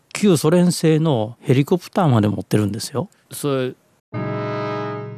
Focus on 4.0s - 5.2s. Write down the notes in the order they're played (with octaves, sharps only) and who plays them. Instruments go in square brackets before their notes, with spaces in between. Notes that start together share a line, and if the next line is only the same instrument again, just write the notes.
[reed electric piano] A#2 C#3 F#3 [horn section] G#3 D#4 E4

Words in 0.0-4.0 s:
旧ソ連製のヘリコプターまで持ってるんですよ。それ